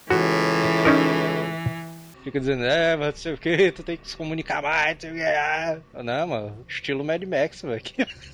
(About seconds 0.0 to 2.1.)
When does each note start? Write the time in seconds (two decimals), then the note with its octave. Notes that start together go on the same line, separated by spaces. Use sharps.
0.10 C#2 A2 E3 F#4
0.85 C#4 D#4 A#4